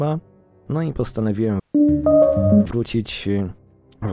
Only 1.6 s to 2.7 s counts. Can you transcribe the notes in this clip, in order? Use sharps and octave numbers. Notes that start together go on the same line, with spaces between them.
D4
D2
D#5
C#5
G2
G#3